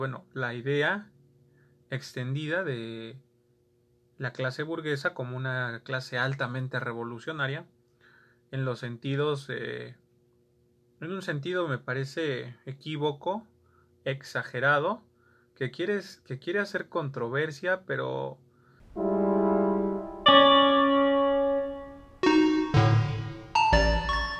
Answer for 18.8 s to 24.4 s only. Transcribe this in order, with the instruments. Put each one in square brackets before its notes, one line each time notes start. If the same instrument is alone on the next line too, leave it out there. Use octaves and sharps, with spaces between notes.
[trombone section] G3 G#3 E4 F4
[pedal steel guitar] C#4 D5
[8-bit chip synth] D#4 F#4
A2 D3
A5 A#5
A1 D5 A6
C#6 A6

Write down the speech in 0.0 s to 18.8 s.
bueno, la idea extendida de la clase burguesa como una clase altamente revolucionaria en los sentidos eh, en un sentido me parece equívoco exagerado que quiere, que quiere hacer controversia pero